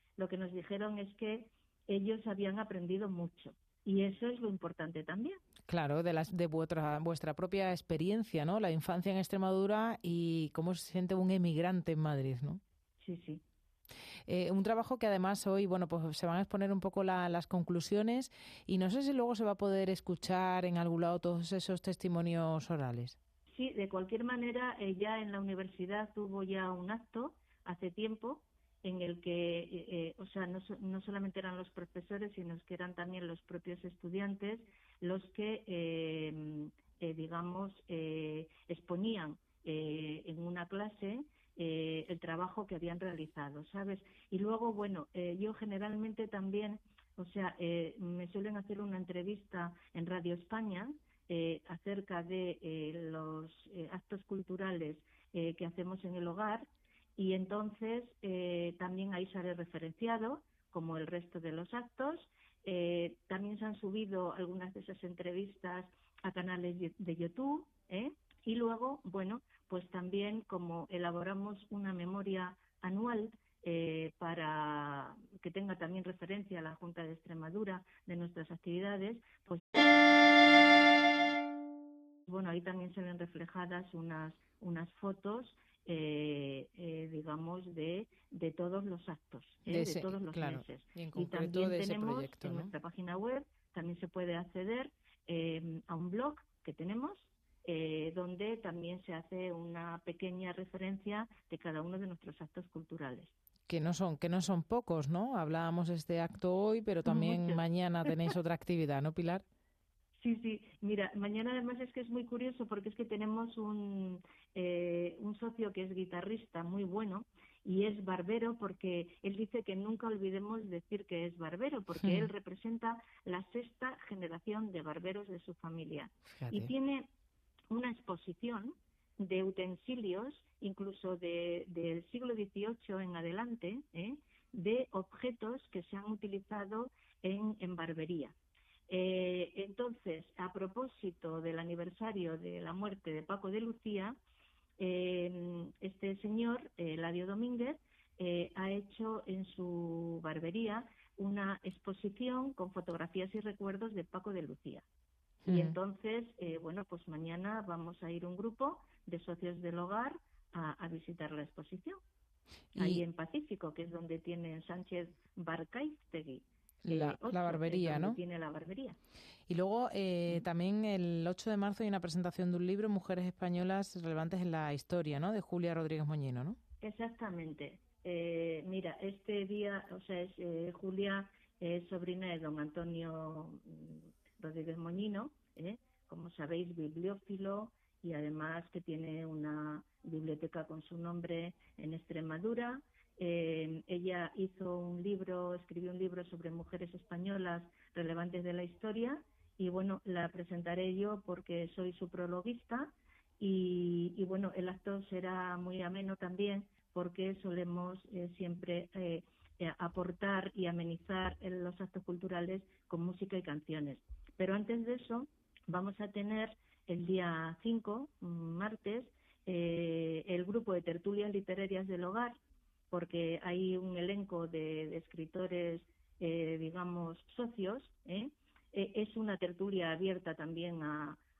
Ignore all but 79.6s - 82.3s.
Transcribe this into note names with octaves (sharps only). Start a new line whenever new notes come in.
D4 F5